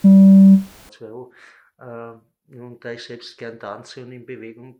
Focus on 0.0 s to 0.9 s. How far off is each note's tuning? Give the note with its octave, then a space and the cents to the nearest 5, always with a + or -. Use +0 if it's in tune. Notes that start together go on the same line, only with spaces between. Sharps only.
G3 -20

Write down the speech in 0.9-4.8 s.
H2O. Äh, und da ich selbst gern tanze und in Bewegung